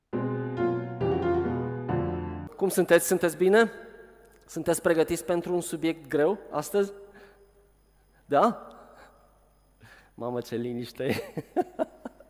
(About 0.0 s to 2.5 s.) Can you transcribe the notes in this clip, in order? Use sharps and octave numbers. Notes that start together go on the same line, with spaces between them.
B2 G#3 C4
B2 F#3 A#3 F4
F2 C#3 E3 G3 G4
F#4
F4
F#4
B2 G#3 B3
F2 D3 F3 A3 F#4